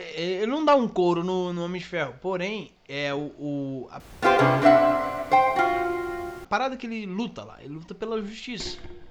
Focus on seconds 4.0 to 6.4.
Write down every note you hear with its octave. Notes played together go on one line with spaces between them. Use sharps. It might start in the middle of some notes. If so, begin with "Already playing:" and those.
B3 C4 F4 G4 C5
C3 C#4 D4 G#4 B4
C4 D4 C5 E5 F#5
C5 G5
F4 F#4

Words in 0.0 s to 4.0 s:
Ele não dá um couro no, no Homem de Ferro. Porém, é o, o- a